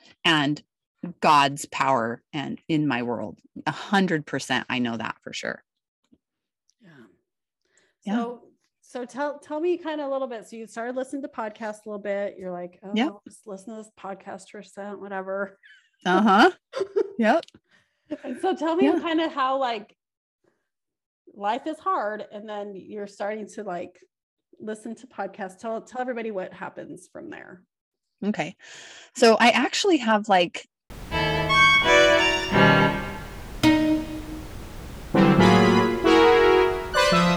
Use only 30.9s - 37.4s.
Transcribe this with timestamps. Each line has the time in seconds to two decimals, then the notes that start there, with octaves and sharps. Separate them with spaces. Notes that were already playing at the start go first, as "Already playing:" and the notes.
31.11 D#2 E4 A4
31.49 C#6 G6
31.83 E4 F#4 B4 D5
32.18 A#5 A6
32.51 B2 D#3 F3 G3 C#4
33.63 D#4
35.14 D3 E3 F#3 G3 C4
35.38 A2 F#3 A#3 F4 G#4 B5
36.04 E4 F#4 G#4 A#4
36.93 B4 C5 D5 F#6
37.12 F3 E5 D#6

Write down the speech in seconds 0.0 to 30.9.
and God's power and in my world. 100% I know that for sure. Yeah. yeah. So so tell tell me kind of a little bit. So you started listening to podcasts a little bit. You're like, oh, yep. just listen to this podcast for a cent, whatever. Uh huh. yep. And so tell me yeah. kind of how like life is hard, and then you're starting to like listen to podcasts. Tell tell everybody what happens from there. Okay. So I actually have like